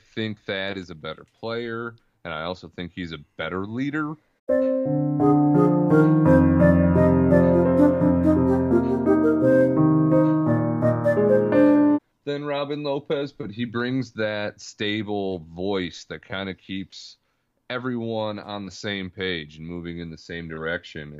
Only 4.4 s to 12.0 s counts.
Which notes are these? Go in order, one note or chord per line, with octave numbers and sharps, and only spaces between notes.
C4 D5
D3
D3 G#4
F3 G#4
D#3 A#4
F2 C5
F2 D5
C3 D#5
F3 D5
F4
C4
D4
F2 D4
D#4
C3
G4
A#3 F4
G4
D#4 G4
A#4
C3 C5
D#3
D#4 C5
A#2 D5
A#2 D#5
D5
G#3
C5
D4 C5